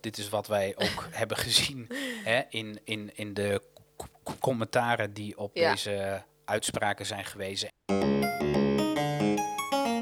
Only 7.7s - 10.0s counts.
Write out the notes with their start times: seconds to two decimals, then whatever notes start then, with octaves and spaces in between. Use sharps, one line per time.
7.89 G2
8.02 C#2
8.23 F5
8.41 D2
8.54 C#2
8.78 D#4
8.96 D3
9.20 G#2
9.38 G#5
9.59 C#6
9.72 C#4
9.85 A#3